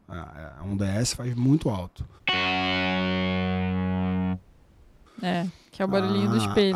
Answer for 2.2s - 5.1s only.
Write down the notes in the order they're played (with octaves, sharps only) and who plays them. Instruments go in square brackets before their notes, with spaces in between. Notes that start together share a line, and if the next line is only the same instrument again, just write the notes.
[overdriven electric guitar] F#2 F#4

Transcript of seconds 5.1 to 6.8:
É, que é o barulhinho do A- espelho.